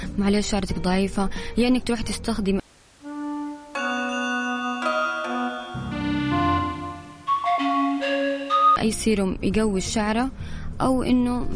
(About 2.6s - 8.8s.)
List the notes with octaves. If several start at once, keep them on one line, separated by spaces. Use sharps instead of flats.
D4
B3 C#4 C#6 F#6 F7
F#6 F7
E4 D#5 F6
F3 B3
C3 G3 A#3
D4
F2 D#3 C4 F4
C#6
F5
C#4
C#5
D#6